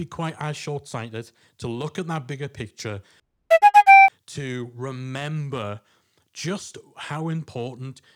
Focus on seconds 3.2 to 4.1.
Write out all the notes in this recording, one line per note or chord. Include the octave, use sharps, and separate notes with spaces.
E5
G#5
G#5
G5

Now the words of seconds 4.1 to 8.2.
to remember just how important